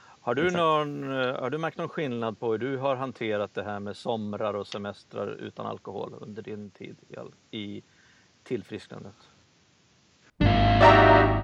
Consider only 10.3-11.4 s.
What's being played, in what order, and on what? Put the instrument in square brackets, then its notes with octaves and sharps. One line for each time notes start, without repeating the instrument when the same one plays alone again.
[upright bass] G#1 A#3 [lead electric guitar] D4 F4
[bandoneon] D#4 F#4 G4 [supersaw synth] D5 E5 A#5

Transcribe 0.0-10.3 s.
Har du, någon, eh, har du märkt någon skillnad på hur du har hanterat det här med somrar och semestrar utan alkohol under din tid i tillfrisknandet?